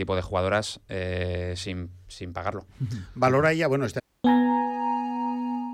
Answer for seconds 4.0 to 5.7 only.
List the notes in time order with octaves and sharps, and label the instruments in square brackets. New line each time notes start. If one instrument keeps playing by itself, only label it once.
[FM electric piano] B3 G#5 A#5